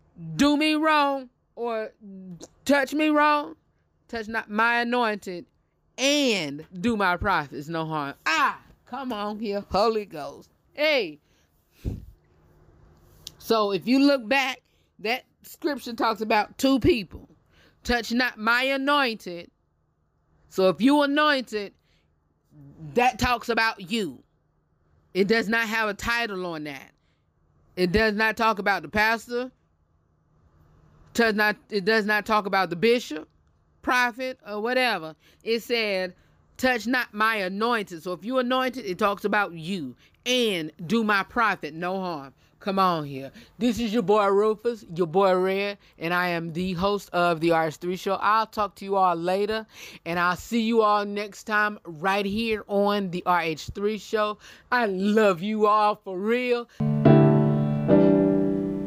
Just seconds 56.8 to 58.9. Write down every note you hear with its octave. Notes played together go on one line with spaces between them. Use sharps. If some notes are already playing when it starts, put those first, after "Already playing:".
Already playing: D3 A3
D3 A3 E4 G4
E3 G3 D4